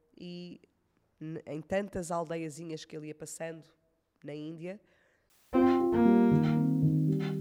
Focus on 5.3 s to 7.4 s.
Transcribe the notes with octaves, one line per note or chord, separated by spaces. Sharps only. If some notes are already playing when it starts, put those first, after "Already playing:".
C4 F4
F4
A#3
G3
D#3
C4
D#3
G3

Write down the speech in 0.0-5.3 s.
e em tantas aldeiazinhas que ele ia passando na Índia,